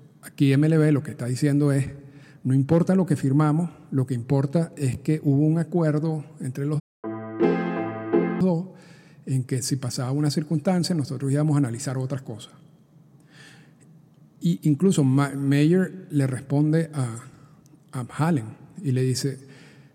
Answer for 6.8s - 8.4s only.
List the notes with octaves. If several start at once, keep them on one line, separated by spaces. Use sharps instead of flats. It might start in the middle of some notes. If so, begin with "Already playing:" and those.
A2
F3 A3 C4 G#4
A2
F3 A3 C4 G#4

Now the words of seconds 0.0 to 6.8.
aquí MLB lo que está diciendo es, no importa lo que firmamos, lo que importa es que hubo un acuerdo entre los